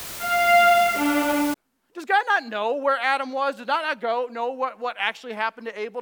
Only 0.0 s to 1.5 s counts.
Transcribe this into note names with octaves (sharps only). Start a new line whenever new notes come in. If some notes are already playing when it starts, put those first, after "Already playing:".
F5
D4